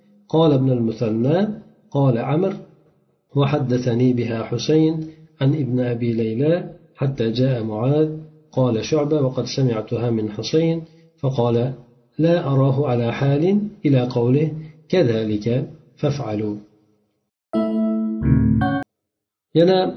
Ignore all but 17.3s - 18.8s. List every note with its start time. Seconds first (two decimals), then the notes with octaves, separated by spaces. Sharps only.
17.53 A3 E4 E5
18.21 D2 A2 C3 D#3
18.61 C#4 F#5 C#6 G6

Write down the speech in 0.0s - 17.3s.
قال ابن المثنى قال عمر وحدثني بها حسين عن ابن أبي ليلى حتى جاء معاذ قال شعبة وقد سمعتها من حسين فقال لا أراه على حال إلى قوله كذلك فافعلوا.